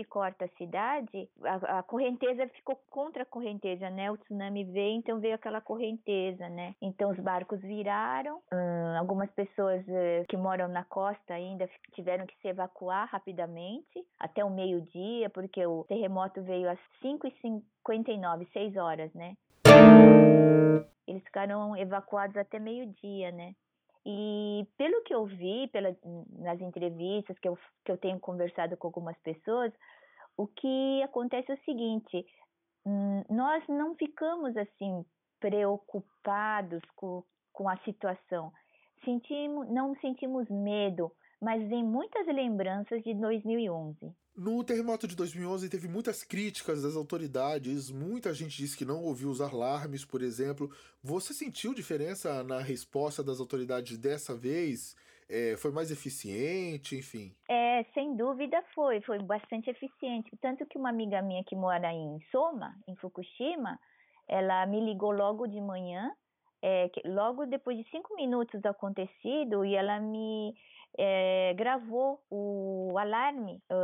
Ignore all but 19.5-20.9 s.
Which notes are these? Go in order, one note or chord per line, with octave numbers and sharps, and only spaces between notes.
D#3 A3 D4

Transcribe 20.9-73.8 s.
Eles ficaram evacuados até meio-dia, né? E pelo que eu vi, pela, nas entrevistas que eu, que eu tenho conversado com algumas pessoas, o que acontece é o seguinte: hum, nós não ficamos assim preocupados com, com a situação. Sentimos, não sentimos medo, mas vem muitas lembranças de 2011. No terremoto de 2011 teve muitas críticas das autoridades, muita gente disse que não ouviu os alarmes, por exemplo. Você sentiu diferença na resposta das autoridades dessa vez? É, foi mais eficiente, enfim? É, sem dúvida foi, foi bastante eficiente. Tanto que uma amiga minha que mora em Soma, em Fukushima, ela me ligou logo de manhã, é, logo depois de cinco minutos do acontecido, e ela me é, gravou o alarme,